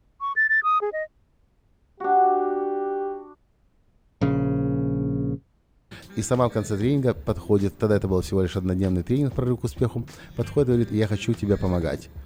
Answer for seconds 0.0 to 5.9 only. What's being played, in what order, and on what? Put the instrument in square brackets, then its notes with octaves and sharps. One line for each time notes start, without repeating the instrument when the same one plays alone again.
[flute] C#6
A6
A6
D#6
G#4
D#5
[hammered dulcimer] D4 F#4 [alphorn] G4
[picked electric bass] A#1 C#3